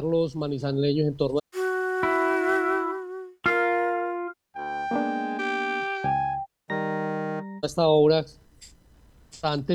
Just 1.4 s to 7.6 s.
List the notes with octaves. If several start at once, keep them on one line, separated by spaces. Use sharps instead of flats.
F#4
E4
F4 A#4 F5
D2 G5
G#3 A#3 B3 D4
G4
C#2 G5 G#5
D#3 G3 A#5 A#6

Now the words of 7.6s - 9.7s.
a esta obra bastante,